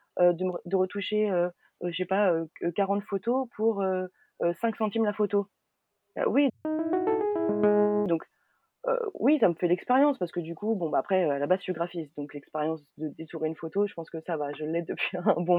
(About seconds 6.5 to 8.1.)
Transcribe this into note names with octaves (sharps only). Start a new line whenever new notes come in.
D#4
E4
F#4
A4
G#4
E4
G#3
G#3